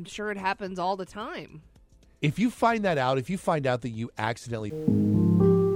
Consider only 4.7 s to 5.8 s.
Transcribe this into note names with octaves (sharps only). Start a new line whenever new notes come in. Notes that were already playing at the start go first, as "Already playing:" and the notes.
Already playing: D#3
G#2
F3
G4